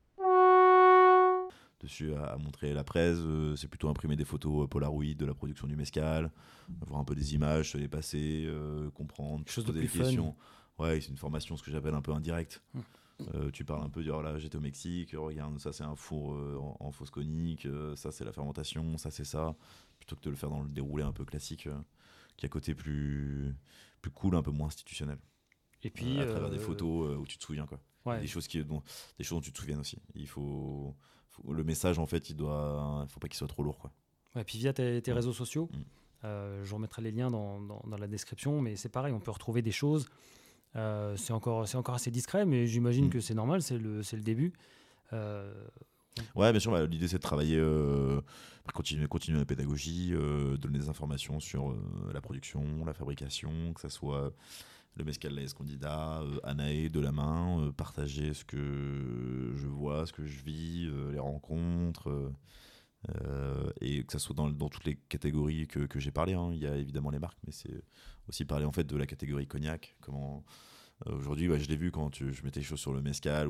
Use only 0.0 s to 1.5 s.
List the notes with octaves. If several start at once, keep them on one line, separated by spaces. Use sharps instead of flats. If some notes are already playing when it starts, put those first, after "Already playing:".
F#4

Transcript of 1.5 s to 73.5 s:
dessus à, montrer la presse. c'est plutôt imprimer des photos Polaroid de la production du mescal, voir un peu des images, se les passer, comprendre, chose poser des questions. Ouais, c'est une formation, ce que j'appelle un peu indirect. Hum. Euh, tu parles un peu, dire oh là j'étais au Mexique, regarde ça c'est un four euh, en, en, fausse conique, euh, ça c'est la fermentation, ça c'est ça, plutôt que de le faire dans le déroulé un peu classique, qui a côté plus, plus cool, un peu moins institutionnel. Et puis à travers des photos où tu te souviens quoi. Des choses qui, dont, des choses dont tu te souviens aussi. Il faut, le message en fait, il doit, faut pas qu'il soit trop lourd quoi. Ouais, puis via tes, réseaux sociaux, mm. je remettrai les liens dans, dans, dans la description, mais c'est pareil, on peut retrouver des choses. Euh, c'est encore, encore assez discret, mais j'imagine mm. que c'est normal, c'est le, le début. Euh, ouais, bien sûr, bah, l'idée c'est de travailler, euh, continuer, continuer la pédagogie, euh, donner des informations sur la production, la fabrication, que ce soit le mescal l'AS candidat, Anae de la main, partager ce que je vois, ce que je vis, les rencontres. Euh, et que ça soit dans, dans, toutes les catégories que, que j'ai parlé. Hein. Il y a évidemment les marques, mais c'est aussi parler en fait de la catégorie cognac. Comment euh, aujourd'hui, bah, je l'ai vu quand tu, je mettais les choses sur le mezcal